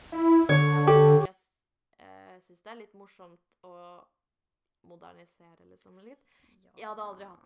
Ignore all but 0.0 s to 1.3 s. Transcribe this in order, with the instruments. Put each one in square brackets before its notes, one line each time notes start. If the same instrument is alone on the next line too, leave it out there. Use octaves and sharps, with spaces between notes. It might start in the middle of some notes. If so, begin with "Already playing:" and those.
[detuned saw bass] E4
[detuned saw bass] D3 [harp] C#5
[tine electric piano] G4 [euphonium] A4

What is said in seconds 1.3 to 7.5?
jeg uh, syns det er litt morsomt å modernisere liksom litt. Jeg hadde aldri hatt